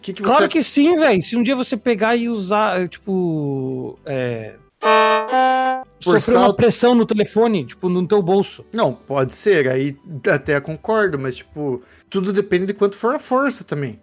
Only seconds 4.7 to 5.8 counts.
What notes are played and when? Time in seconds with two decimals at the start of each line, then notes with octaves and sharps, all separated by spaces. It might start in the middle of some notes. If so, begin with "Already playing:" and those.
4.83 A3 D#5
5.30 C4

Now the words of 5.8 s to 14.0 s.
salto- uma pressão no telefone, tipo, no teu bolso. Não, pode ser, aí até concordo, mas tipo, tudo depende de quanto for a força também.